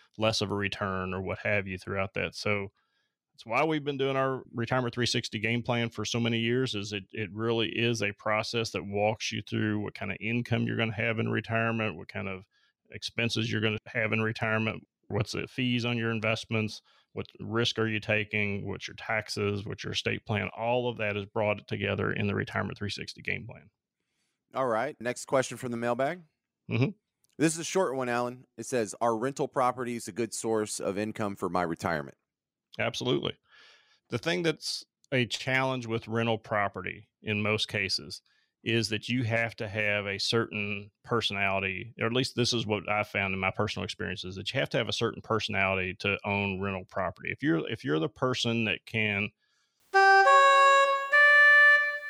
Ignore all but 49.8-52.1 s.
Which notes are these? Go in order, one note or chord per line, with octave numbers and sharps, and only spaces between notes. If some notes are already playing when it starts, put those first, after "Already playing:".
G4
C#5
D5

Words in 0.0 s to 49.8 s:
less of a return or what have you throughout that. So that's why we've been doing our retirement 360 game plan for so many years is it, it really is a process that walks you through what kind of income you're going to have in retirement, what kind of expenses you're going to have in retirement, what's the fees on your investments, what risk are you taking, what's your taxes, what's your estate plan. All of that is brought together in the retirement 360 game plan. All right. Next question from the mailbag. Mhm. This is a short one, Alan. It says, Are rental properties a good source of income for my retirement? Absolutely. The thing that's a challenge with rental property in most cases is that you have to have a certain personality, or at least this is what I found in my personal experiences, that you have to have a certain personality to own rental property. If you're if you're the person that can